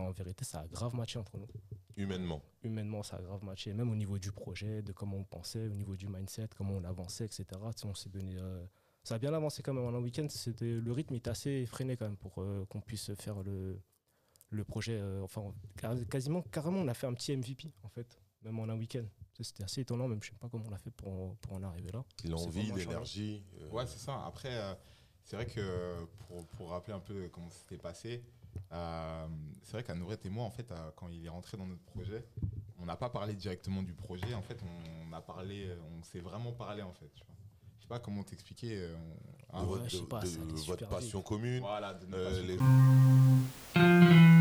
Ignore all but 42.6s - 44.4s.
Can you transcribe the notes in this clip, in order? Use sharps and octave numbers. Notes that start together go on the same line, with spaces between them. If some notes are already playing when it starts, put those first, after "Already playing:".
Already playing: C3
F3
F3
E3